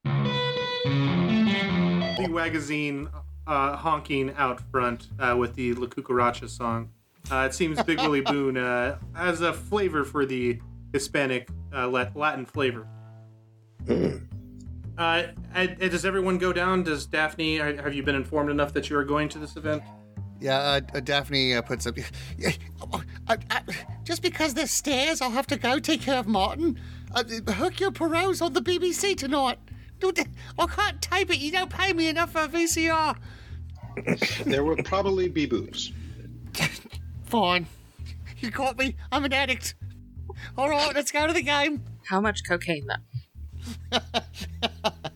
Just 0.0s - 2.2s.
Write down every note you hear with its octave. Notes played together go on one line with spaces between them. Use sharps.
C#2
B4
B4
C#3
F2
A3
G3
F2
E5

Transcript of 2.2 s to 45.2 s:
the Paul. Wagazine uh, honking out front uh, with the La Cucaracha song. Uh, it seems Big Willie Boone uh, has a flavor for the Hispanic uh, Latin flavor. Uh, and- and does everyone go down? Does Daphne? are- Have you been informed enough that you are going to this event? Yeah, uh, uh, Daphne uh, puts up. Yeah, oh, I, I, just because there's stairs, I'll have to go take care of Martin. Uh, Hercule Poirot's on the BBC tonight. I can't tape it. You don't pay me enough for a VCR. There will probably be booze. Fine. You caught me. I'm an addict. All right, let's go to the game. How much cocaine, though?